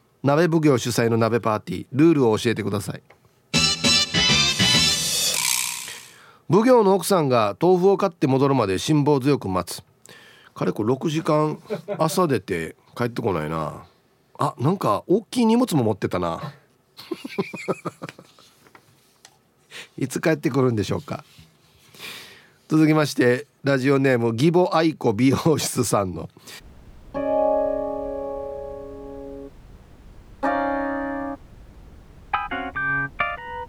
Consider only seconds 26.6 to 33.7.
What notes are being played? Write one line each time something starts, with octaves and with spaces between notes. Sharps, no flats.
C#4 G#4 D5 D#5
C#4 D#4 D5 F5
G5 G#5 B5 D#6 E6
C4 C#4 F#4 F5 F#5
C#3 D6 G6
D5 D#5 F5 D6
B4 A#5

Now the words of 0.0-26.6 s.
鍋奉行主催の鍋パーティールールを教えてください。奉行の奥さんが豆腐を買って戻るまで辛抱強く待つ。かれこ6時間 朝出て帰ってこないな。あなんか大きい荷物も持ってたな。いつ帰ってくるんでしょうか。続きましてラジオネーム義母愛子美容室さんの